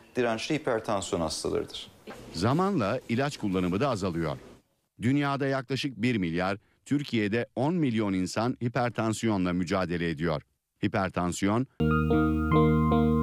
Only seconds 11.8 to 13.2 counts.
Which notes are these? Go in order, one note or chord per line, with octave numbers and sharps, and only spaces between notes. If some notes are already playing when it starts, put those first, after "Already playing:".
Already playing: D#2 D#3 A#3 F6
D#6
D#2 D#3 A#3
D#2 D#3 A#3 C6
D#2 D#3 A#3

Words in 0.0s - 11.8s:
dirençli hipertansiyon hastalarıdır. Zamanla ilaç kullanımı da azalıyor. Dünyada yaklaşık 1 milyar, Türkiye'de 10 milyon insan hipertansiyonla mücadele ediyor. Hipertansiyon